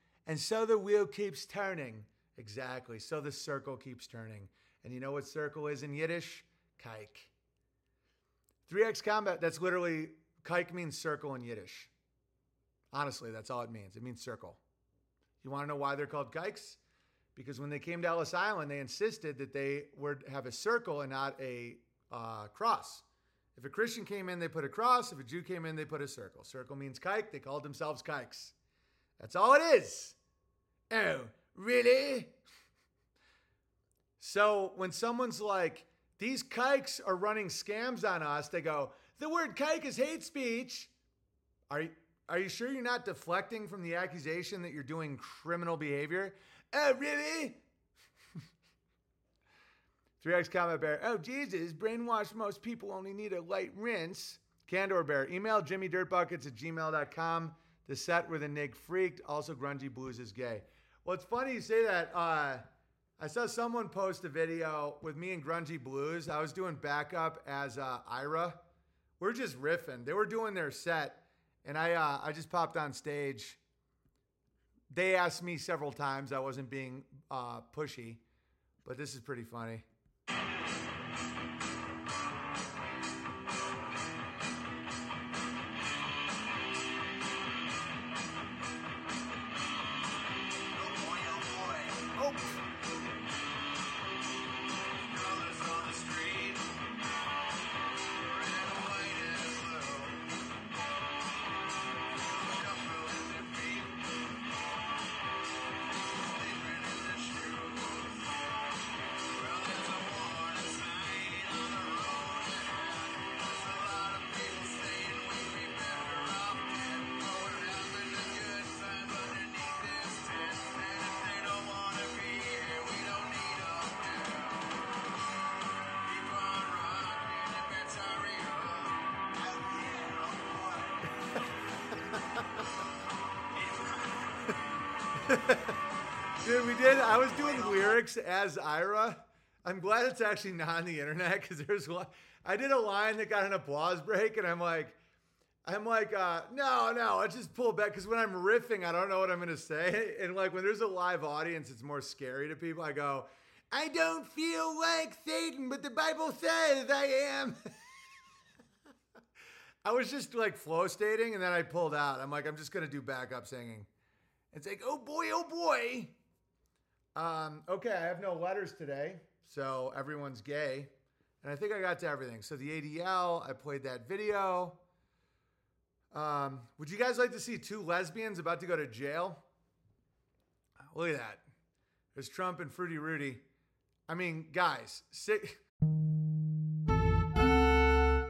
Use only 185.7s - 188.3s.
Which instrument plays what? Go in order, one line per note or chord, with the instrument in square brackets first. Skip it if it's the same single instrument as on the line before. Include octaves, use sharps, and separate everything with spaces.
[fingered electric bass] D#3
[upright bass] A1 F2 [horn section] A4
[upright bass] C#2 C4 [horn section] A4 F#5